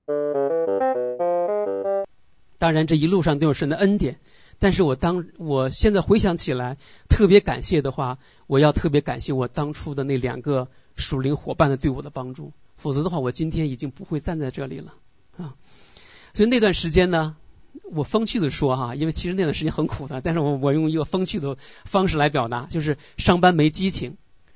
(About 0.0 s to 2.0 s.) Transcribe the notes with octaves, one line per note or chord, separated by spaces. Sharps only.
D3
C#3
E3
G2
C4
B2
F3
G#3
G2
G3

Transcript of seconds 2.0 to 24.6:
当然，这一路上都有神的恩典。但是我当我现在回想起来，特别感谢的话，我要特别感谢我当初的那两个属灵伙伴的对我的帮助，否则的话，我今天已经不会站在这里了啊。所以那段时间呢，我风趣的说哈，因为其实那段时间很苦的，但是我我用一个风趣的方式来表达，就是上班没激情，